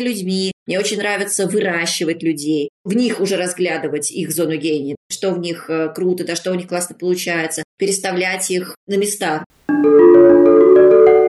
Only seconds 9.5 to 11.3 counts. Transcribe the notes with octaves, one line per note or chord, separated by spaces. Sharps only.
D4
A4
F4
C#5
D4
A4
F#4
D5
A4
F#5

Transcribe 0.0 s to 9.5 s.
людьми. Мне очень нравится выращивать людей, в них уже разглядывать их зону гения, что в них э, круто, да, что у них классно получается, переставлять их на места.